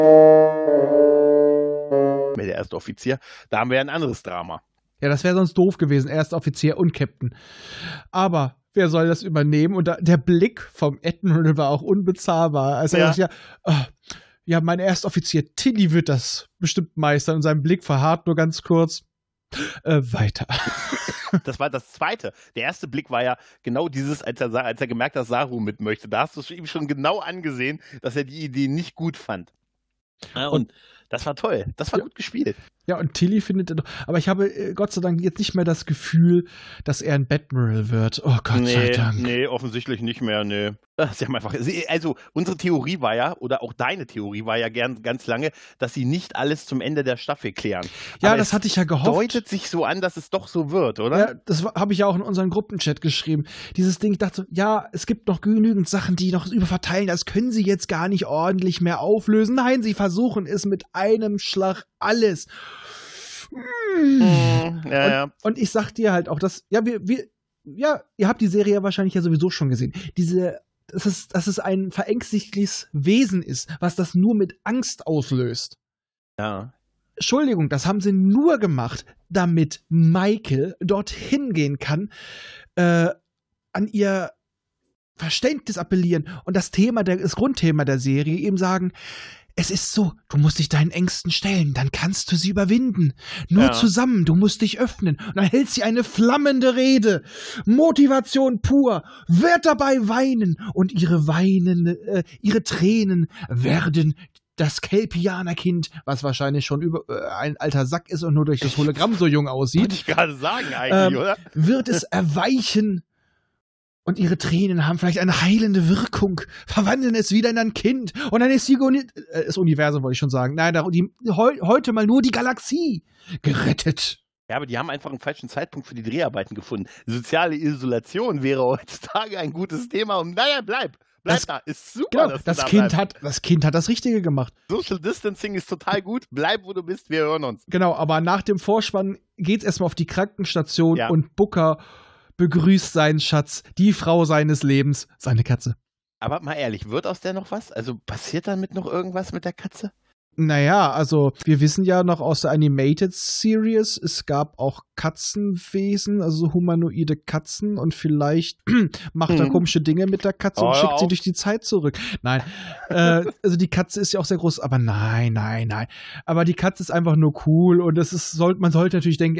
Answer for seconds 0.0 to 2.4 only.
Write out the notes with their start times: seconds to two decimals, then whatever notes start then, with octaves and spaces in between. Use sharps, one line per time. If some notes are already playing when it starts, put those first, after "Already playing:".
Already playing: D#3
0.66 D3
0.77 C#3
0.87 D3
1.91 C#3